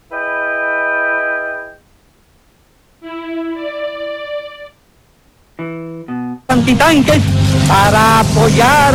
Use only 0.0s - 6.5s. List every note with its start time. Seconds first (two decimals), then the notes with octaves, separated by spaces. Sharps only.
0.12 E4 G#4 B4 D#5 G5
3.01 E4
3.54 D5
5.59 E3
6.08 B2